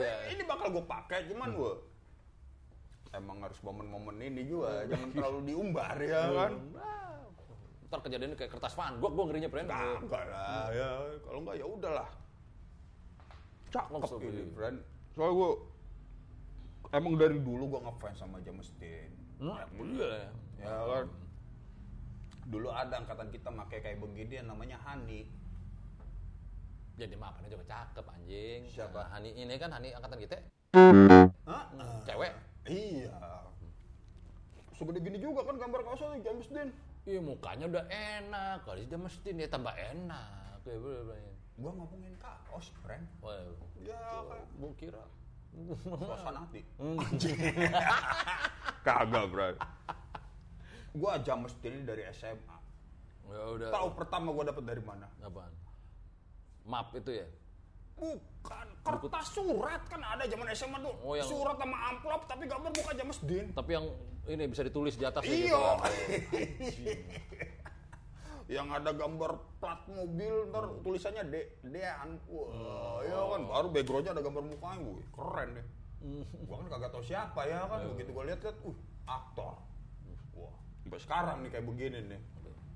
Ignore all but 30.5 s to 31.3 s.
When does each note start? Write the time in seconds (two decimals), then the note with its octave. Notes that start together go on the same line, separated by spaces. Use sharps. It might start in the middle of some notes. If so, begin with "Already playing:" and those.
30.75 F#3
30.92 G2
31.09 F#2